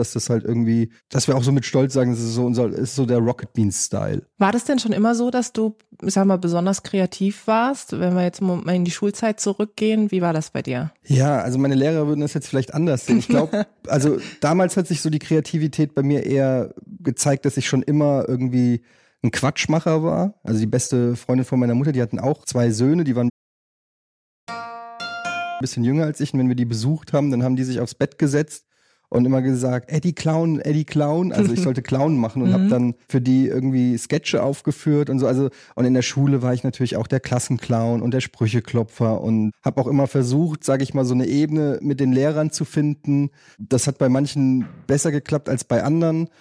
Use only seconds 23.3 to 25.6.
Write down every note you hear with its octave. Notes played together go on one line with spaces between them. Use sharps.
A#3
F5
F4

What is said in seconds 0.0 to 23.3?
dass das halt irgendwie, dass wir auch so mit Stolz sagen, das ist so unser, ist so der Rocket Beans Style. War das denn schon immer so, dass du, ich sag mal, besonders kreativ warst? Wenn wir jetzt mal in die Schulzeit zurückgehen, wie war das bei dir? Ja, also meine Lehrer würden das jetzt vielleicht anders sehen. Ich glaube, also damals hat sich so die Kreativität bei mir eher gezeigt, dass ich schon immer irgendwie ein Quatschmacher war. Also die beste Freundin von meiner Mutter, die hatten auch zwei Söhne, die waren ein